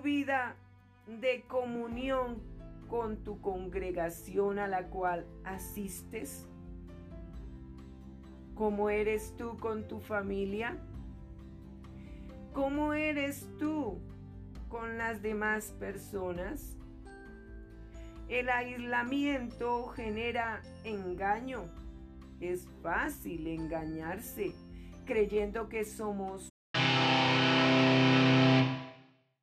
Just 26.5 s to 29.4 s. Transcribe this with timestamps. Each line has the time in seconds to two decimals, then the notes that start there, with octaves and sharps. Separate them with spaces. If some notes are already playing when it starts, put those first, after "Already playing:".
26.75 C3 E3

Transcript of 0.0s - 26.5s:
vida de comunión con tu congregación a la cual asistes? ¿Cómo eres tú con tu familia? ¿Cómo eres tú con las demás personas? El aislamiento genera engaño. Es fácil engañarse creyendo que somos